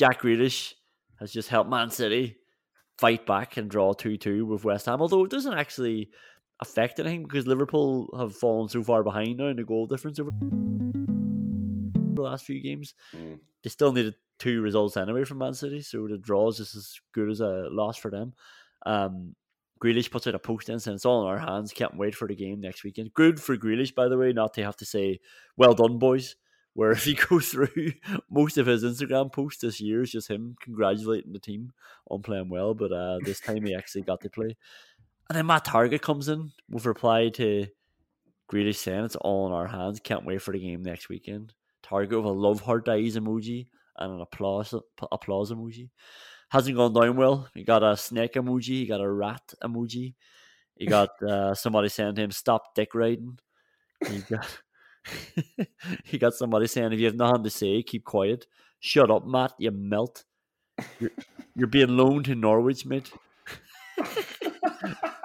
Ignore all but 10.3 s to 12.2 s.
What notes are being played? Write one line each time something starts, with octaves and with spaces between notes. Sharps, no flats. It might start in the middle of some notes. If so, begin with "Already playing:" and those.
Already playing: G#2
C#4
G#3 B3
G#2
B3
C#4
D3 G#3 B3
F#2
D3 F#3 A3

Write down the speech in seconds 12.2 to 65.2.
the last few games. Mm. They still needed two results anyway from Man City, so the draw is just as good as a loss for them. Um, Grealish puts out a post in saying it's all in our hands. Can't wait for the game next weekend. Good for Grealish, by the way, not to have to say, well done, boys. Where if you go through most of his Instagram posts this year, is just him congratulating the team on playing well. But uh, this time he actually got to play. And then Matt Targett comes in with reply to Grealish saying it's all in our hands. Can't wait for the game next weekend. Targett with a love heart eyes emoji and an applause applause emoji hasn't gone down well. He got a snake emoji, he got a rat emoji, he got uh, somebody saying to him, "Stop dick riding." He got he got somebody saying, "If you have nothing to say, keep quiet." Shut up, Matt. You melt. You're, you're being loaned to Norwich, mate.